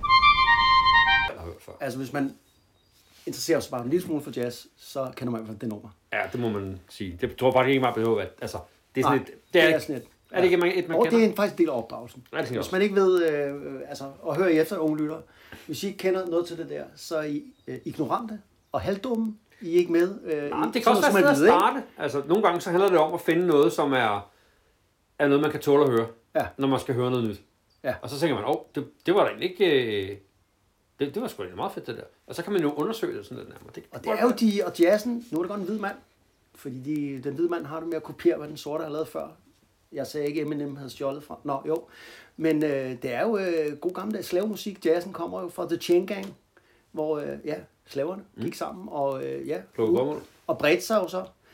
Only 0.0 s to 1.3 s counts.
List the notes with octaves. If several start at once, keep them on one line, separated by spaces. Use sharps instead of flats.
D6
C6
D6
C6
A#5
C6
C6
A#5
G5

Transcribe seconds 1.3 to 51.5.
alt har hørt før. Altså, hvis man interesserer sig bare en lille smule for jazz, så kender man i hvert fald det nummer. Ja, det må man sige. Det tror jeg bare ikke meget behøver, at altså, det er sådan Nej, et, det det er, er ikke, sådan et- er det ikke man, et, man og kender? det er en, faktisk en del af opdragelsen. Ja, det Hvis også. man ikke ved, øh, altså, og hører I efter unge lytter, hvis I ikke kender noget til det der, så er I øh, ignorante og halvdumme. I er ikke med. Øh, Nej, det kan også sådan være sådan som at man ved, starte. Altså, nogle gange så handler det om at finde noget, som er, er noget, man kan tåle at høre, Ja. når man skal høre noget nyt. Ja. Og så tænker man, åh, oh, det, det var da ikke... øh, Det, det var sgu da meget fedt, det der. Og så kan man jo undersøge det sådan lidt nærmere. Det, Og det er jo de, og jazzen, nu er det godt en hvid mand, fordi de, den hvide mand har det med at kopiere, hvad den sorte har lavet før. Jeg sagde ikke, Eminem havde stjålet fra. Nå, jo. Men øh, det er jo øh, god gammeldags slavemusik. Jazzen kommer jo fra The Chain Gang, hvor øh, ja, slaverne mm. gik sammen og øh, ja, bomuld. og bredte sig jo så.